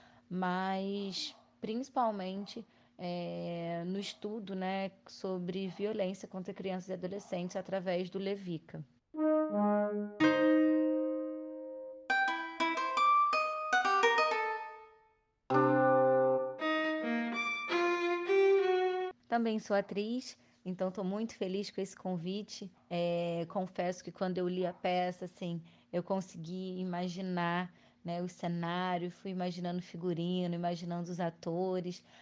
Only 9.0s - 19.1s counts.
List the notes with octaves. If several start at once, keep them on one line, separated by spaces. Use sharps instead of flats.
D#4
G#3
D#4 C5
G5
E4
E4
C5
D6
D#5
F#5
G4
A#4
D#5
A4
C3 D4
D#4
A#3
D6
F4
G4
F#4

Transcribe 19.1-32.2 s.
Também sou atriz, então estou muito feliz com esse convite. É, confesso que quando eu li a peça, assim, eu consegui imaginar né, o cenário, fui imaginando figurino, imaginando os atores.